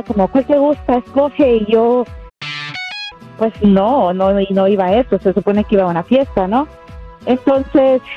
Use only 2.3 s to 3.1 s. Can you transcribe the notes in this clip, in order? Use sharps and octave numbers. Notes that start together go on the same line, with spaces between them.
D3
F#5
G#5